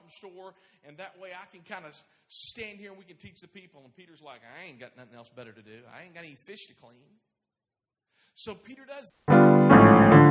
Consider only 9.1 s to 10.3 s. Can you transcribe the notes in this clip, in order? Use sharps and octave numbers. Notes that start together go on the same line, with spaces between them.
D3 G3 B3 D4 F4
A1 G#2 F3 A3 C#4
D3 F3